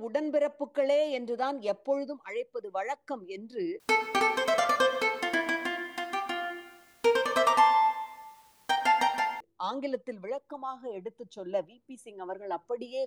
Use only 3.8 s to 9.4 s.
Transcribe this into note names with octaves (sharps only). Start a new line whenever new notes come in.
A4
G4
A4
C5
C5 E5
D5 F5
D5
C5
A4
F4
E4
E4
F4
F4
G4
F4
A#4
C5
D5
C5 E5
A#5 D6
A5 C6
G5 A#5
F5 A5
G5 A#5
F5 A5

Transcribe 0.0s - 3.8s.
உடன்பிறப்புகளே என்றுதான் எப்பொழுதும் அழைப்பது வழக்கம் என்று